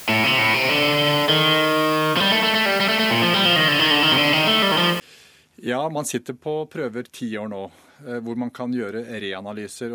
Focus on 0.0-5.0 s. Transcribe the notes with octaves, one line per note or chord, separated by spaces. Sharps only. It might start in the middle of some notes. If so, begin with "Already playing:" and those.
A2
C3
A2
C3
D3
D#3
F3
G3
A3
A3
A3
G3
G3
A3
A3
A#2
F3
G3
F3
D#3
D3
D#3
D3
D#3
C3
D3
D#3
A3
G3
D#3
F3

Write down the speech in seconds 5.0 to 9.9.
Ja, man sitter på prøver ti år nå, eh, hvor man kan gjøre reanalyser.